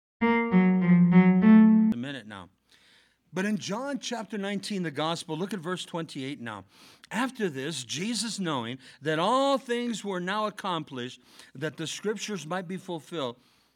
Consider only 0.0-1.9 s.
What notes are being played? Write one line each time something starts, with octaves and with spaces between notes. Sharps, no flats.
A#3
F#3
F3
F#3
A3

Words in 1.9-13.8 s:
a minute now. But in John chapter 19, the gospel, look at verse 28 now. After this, Jesus, knowing that all things were now accomplished, that the scriptures might be fulfilled,